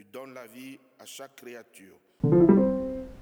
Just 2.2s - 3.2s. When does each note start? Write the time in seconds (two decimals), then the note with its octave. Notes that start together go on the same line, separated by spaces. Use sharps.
2.23 D3
2.32 F3
2.40 E4
2.49 G3
2.57 C4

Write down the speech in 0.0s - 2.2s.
donnes la vie à chaque créature.